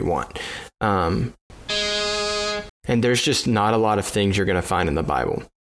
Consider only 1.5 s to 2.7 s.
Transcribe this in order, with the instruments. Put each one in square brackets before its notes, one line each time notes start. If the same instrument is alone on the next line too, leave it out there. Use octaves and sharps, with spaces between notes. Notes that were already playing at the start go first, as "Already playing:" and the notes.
[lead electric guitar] G#3 [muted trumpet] G#4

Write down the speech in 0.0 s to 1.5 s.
want. Um,